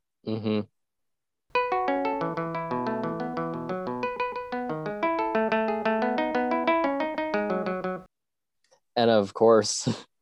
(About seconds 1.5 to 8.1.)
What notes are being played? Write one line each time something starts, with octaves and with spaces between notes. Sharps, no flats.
B4
F#4
C#4
A4
E3
E3
E4
B2
A3
E3
B3
E3
B2
F#3
B2
B4
B4
B4
B3
D#3
G#3
E4
A4
A3
A3
G#4
A3
B3
D#4
B3
E4
E4
C#4
D#4
D#4
G#3
F#3
F#3
F#3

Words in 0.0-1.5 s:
Hmm